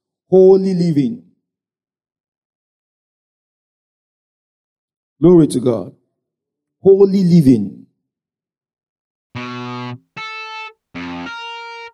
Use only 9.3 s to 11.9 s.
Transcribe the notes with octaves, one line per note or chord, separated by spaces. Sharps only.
B2
A4
F2
A#4